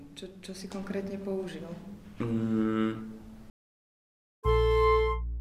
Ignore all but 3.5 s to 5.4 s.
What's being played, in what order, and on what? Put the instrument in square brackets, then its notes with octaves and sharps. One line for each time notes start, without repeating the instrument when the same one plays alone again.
[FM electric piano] A#1 [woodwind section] A4 C6